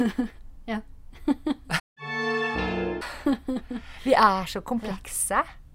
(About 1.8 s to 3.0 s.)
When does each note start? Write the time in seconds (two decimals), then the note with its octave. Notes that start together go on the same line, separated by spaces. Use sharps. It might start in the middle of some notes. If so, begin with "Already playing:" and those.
2.01 D3 A#3 A4 A5 C#6
2.55 B1 F#2 F#3 F4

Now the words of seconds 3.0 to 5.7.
Vi er så komplekse.